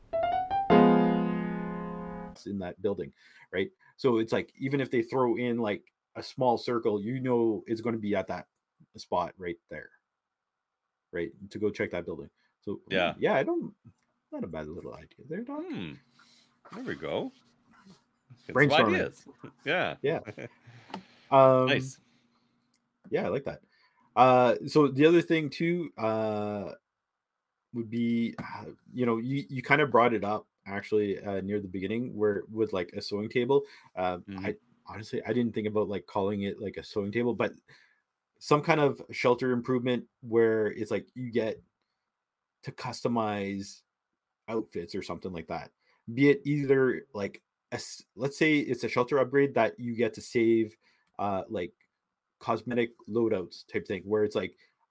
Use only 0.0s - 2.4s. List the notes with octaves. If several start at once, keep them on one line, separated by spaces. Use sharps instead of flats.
E5
F5
F#5
G5
F3 G#3 B3 F5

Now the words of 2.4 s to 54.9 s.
it's in that building, right? So it's like even if they throw in like a small circle, you know it's going to be at that spot right there, right? To go check that building. So Yeah. yeah, I don't. Not a bad little idea there, dog. Hmm. There we go. Brainstorming. ideas. Yeah. Yeah. Um, Nice. Yeah, I like that. Uh, so the other thing too uh, would be, uh, you know, you you kind of brought it up actually uh, near the beginning where with like a sewing table. Uh, Mhm. I honestly I didn't think about like calling it like a sewing table, but some kind of shelter improvement where it's like you get to customize outfits or something like that. Be it either like a let's say it's a shelter upgrade that you get to save uh like cosmetic loadouts type thing where it's like